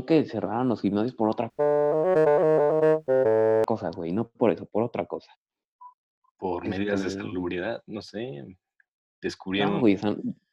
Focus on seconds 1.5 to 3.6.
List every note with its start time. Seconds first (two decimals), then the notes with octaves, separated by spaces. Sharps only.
1.59 D3
1.93 D#3
2.04 F#3
2.15 D#3
2.26 D3
2.39 F#3
2.42 D#3
2.58 D3
2.71 D#3
2.82 D#3
3.08 C3
3.25 A2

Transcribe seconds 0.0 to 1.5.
que cerraron los gimnasios por otra